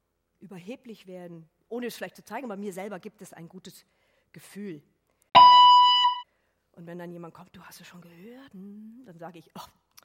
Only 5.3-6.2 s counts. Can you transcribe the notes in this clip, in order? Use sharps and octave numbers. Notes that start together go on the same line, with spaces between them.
B5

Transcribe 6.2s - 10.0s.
Und wenn dann jemand kommt, du hast es schon gehört, hm, dann sage ich, oh,